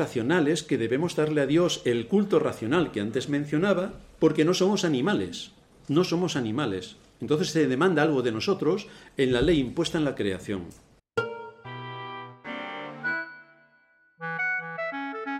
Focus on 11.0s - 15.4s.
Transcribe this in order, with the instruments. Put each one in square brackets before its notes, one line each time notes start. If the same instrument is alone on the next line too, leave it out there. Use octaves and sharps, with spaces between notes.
[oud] A#4
[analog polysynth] B2 [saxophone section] E4 G4
[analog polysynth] D3 A#3 C4 [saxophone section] F#3 G3
[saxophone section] E4 [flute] F#6
[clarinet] E3
F#5
E3
E5
C#4
A4
C#4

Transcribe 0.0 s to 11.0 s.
racionales que debemos darle a Dios el culto racional que antes mencionaba, porque no somos animales, no somos animales. Entonces se demanda algo de nosotros en la ley impuesta en la creación.